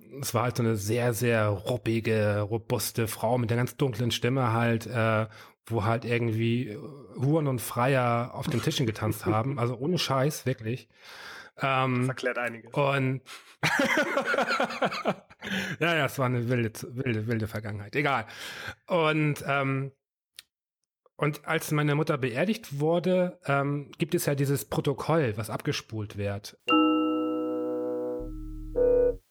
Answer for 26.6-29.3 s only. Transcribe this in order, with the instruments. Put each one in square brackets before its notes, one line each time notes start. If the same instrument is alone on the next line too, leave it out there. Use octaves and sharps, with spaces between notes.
[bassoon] B2 [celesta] D#4 E6 F7
[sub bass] D1
[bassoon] F#2 [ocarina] B4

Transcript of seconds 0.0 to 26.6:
es war halt so eine sehr, sehr ruppige, robuste Frau mit einer ganz dunklen Stimme halt, äh, wo halt irgendwie Huren und Freier auf den Tischen getanzt haben. Also ohne Scheiß, wirklich. Ähm, das erklärt einiges. Und ja, ja, es war eine wilde, wilde, wilde Vergangenheit. Egal. Und ähm, und als meine Mutter beerdigt wurde, ähm, gibt es ja dieses Protokoll, was abgespult wird.